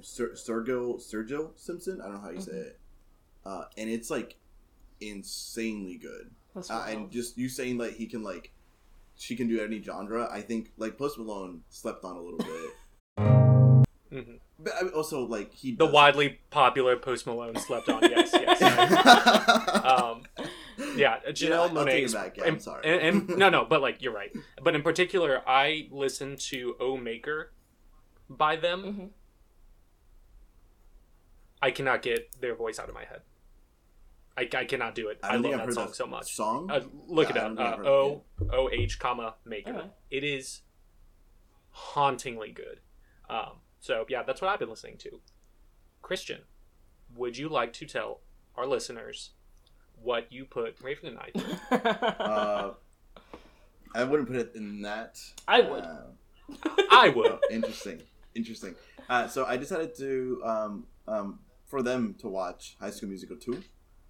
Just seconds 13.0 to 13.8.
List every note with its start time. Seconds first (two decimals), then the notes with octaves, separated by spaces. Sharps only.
13.17 G#2
13.21 A#3
13.25 C3